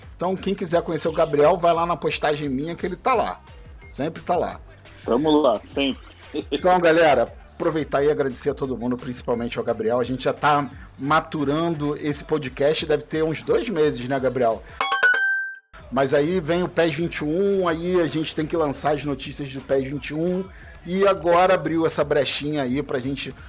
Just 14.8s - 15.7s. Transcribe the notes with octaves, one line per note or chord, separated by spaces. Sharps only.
C#6
G6
F#6
G6